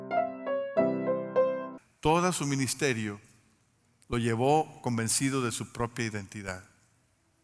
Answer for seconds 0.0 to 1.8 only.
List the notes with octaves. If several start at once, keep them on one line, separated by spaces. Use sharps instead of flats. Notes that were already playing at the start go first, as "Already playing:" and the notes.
Already playing: C3 G3 C4
F5
E5
C#5
C3 E3 G3 C4 E5
C5
C5